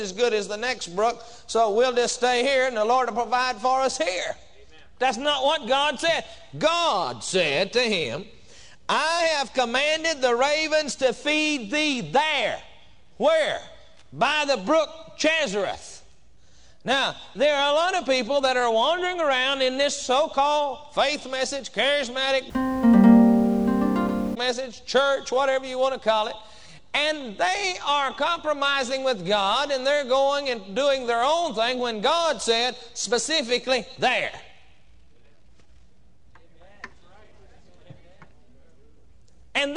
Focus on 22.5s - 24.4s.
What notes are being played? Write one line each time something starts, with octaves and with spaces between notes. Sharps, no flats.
C4
A#3
G3
A#3
C4
D4
F4
F4